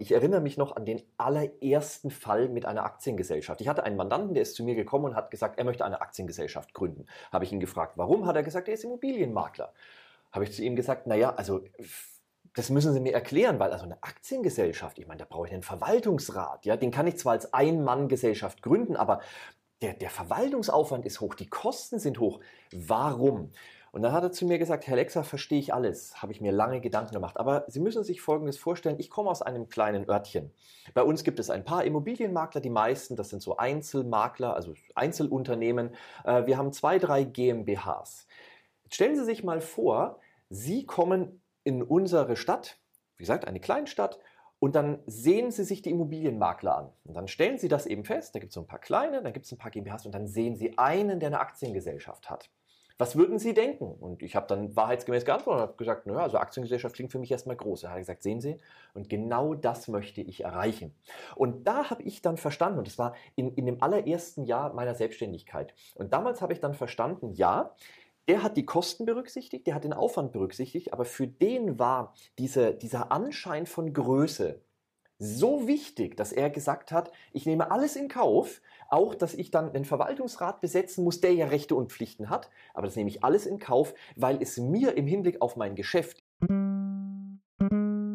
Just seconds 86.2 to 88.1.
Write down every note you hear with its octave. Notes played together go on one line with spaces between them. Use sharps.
F3
G3
G3
G#3